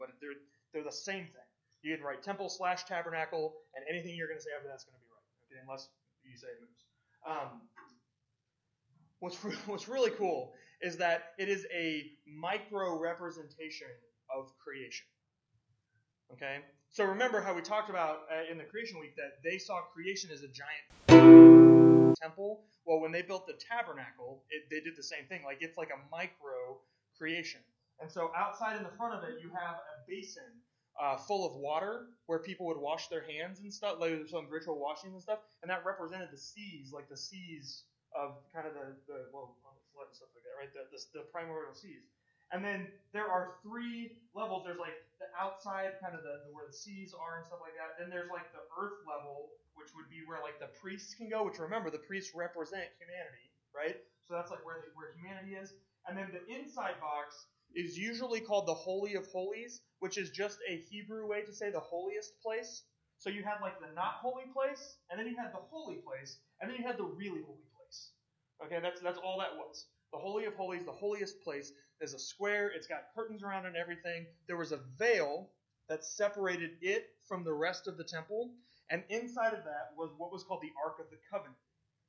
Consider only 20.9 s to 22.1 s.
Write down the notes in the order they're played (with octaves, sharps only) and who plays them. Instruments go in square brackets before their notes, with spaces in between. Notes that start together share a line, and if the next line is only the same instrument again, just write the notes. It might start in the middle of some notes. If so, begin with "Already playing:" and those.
[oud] C3 E3 E4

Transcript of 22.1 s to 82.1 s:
temple. Well, when they built the tabernacle, it, they did the same thing. Like it's like a micro creation. And so outside in the front of it, you have a basin uh, full of water where people would wash their hands and stuff, like some ritual washing and stuff, and that represented the seas, like the seas of kind of the, the well, flood and stuff like that, right? The, the, the primordial seas. And then there are three levels. There's like the outside, kind of the, the where the seas are and stuff like that. Then there's like the earth level, which would be where like the priests can go. Which remember, the priests represent humanity, right? So that's like where the, where humanity is. And then the inside box is usually called the Holy of Holies, which is just a Hebrew way to say the holiest place. So you had like the not holy place, and then you had the holy place, and then you had the really holy place. Okay, that's that's all that was. The Holy of Holies, the holiest place, is a square. It's got curtains around and everything. There was a veil that separated it from the rest of the temple, and inside of that was what was called the Ark of the Covenant.